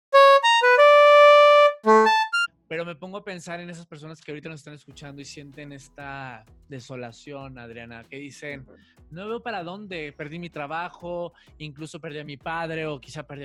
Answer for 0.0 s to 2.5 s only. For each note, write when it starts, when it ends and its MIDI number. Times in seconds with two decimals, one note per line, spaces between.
0.14 0.36 73
0.43 0.60 82
0.62 0.75 71
0.78 1.66 74
1.86 2.05 57
2.05 2.22 81
2.33 2.44 89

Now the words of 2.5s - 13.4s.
Pero me pongo a pensar en esas personas que ahorita nos están escuchando y sienten esta desolación, Adriana, que dicen, no veo para dónde, perdí mi trabajo, incluso perdí a mi padre o quizá perdí